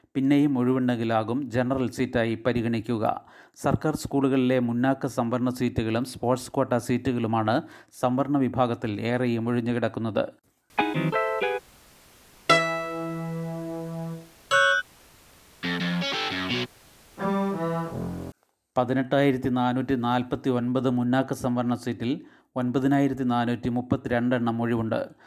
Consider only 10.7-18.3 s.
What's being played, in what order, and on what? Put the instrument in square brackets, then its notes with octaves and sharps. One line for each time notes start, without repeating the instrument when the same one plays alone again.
[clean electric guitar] D#4 E4 G#4 F#5 G#5
D#3 E3 F#3 C4
A4 C5 E5
G4 G#4 B4 F#5 G#5
[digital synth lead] E3 [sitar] E5
[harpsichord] C#5 [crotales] E6 F#6 G6
[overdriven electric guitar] F2
F2
C#4
G4 A4
F#2
B2 F#3
[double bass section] G3
E3
F1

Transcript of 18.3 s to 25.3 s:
പതിനെട്ടായിരത്തി നാനൂറ്റി നാൽപ്പത്തി ഒൻപത് മുന്നാക്ക സംവരണ സീറ്റിൽ ഒൻപതിനായിരത്തി നാനൂറ്റി മുപ്പത്തിരണ്ടെണ്ണം ഒഴിവുണ്ട്.